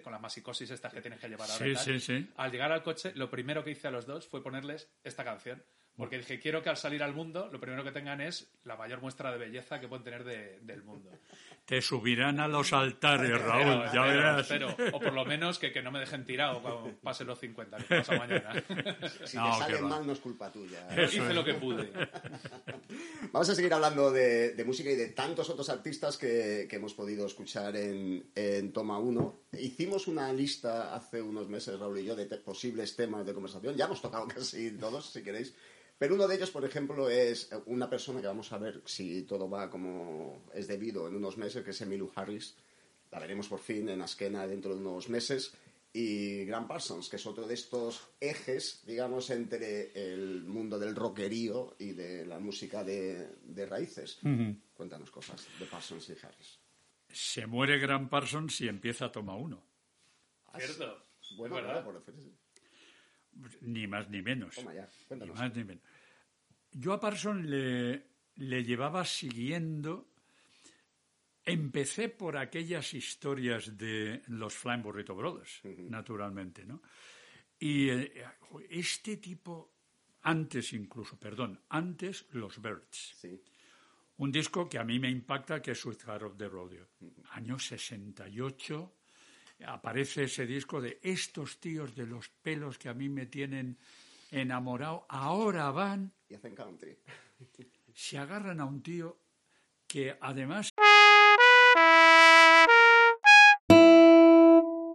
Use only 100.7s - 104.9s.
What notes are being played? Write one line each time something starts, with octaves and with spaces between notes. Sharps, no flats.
G#4
B4
E4
A#4
G#5
E4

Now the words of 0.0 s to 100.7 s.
con las masicosis estas que tienes que llevar ahora, y Sí, tal, sí, sí. al llegar al coche, lo primero que hice a los dos fue ponerles esta canción. Porque dije, quiero que al salir al mundo, lo primero que tengan es la mayor muestra de belleza que pueden tener de- del mundo. Te subirán a los altares, Raúl, Espero, ya espero, verás. espero. O por lo menos que, que no me dejen tirado cuando pasen los 50, que pasa mañana. Si No, te sale mal, no es culpa tuya. Eso Hice es. lo que pude. Vamos a seguir hablando de, de música y de tantos otros artistas que, que hemos podido escuchar en, en Toma 1. Hicimos una lista hace unos meses, Raúl y yo, de posibles temas de conversación. Ya hemos tocado casi todos, si queréis. Pero uno de ellos, por ejemplo, es una persona que vamos a ver si todo va como es debido en unos meses, que es Emmylou Harris. La veremos por fin en Askena dentro de unos meses. Y Grant Parsons, que es otro de estos ejes, digamos, entre el mundo del rockerío y de la música de, de raíces. Cuéntanos cosas de Parsons y Harris. Se muere Gran Parsons y empieza Toma Uno. Cierto. Bueno, verdad. claro, por referencia. Ni más ni menos. Toma ya, ni más ni menos. Yo a Parsons le, le llevaba siguiendo. Empecé por aquellas historias de los Flying Burrito Brothers, naturalmente, ¿no? Y eh, este tipo, antes incluso, perdón, antes los Birds. Sí. Un disco que a mí me impacta, que es Sweetheart of the Rodeo. Año 68, aparece ese disco de estos tíos de los pelos que a mí me tienen enamorado, ahora van, Y hacen country. se agarran a un tío que además